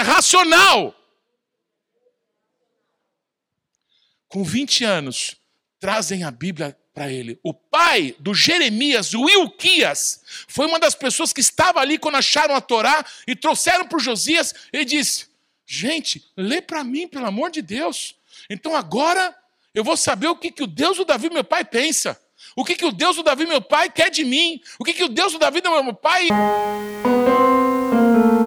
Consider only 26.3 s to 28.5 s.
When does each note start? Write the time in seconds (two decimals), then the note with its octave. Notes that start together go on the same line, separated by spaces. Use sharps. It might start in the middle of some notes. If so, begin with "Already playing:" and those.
Already playing: G#3
27.05 B3
27.26 C4
27.92 A#3
28.14 A3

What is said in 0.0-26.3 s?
racional. Com 20 anos, trazem a Bíblia para ele. O pai do Jeremias, o Ilquias, foi uma das pessoas que estava ali quando acharam a Torá e trouxeram para Josias. Ele disse: Gente, lê para mim, pelo amor de Deus. Então agora eu vou saber o que, que o Deus do Davi, meu pai, pensa. O que, que o Deus do Davi, meu pai, quer de mim? O que, que o Deus do Davi, meu pai,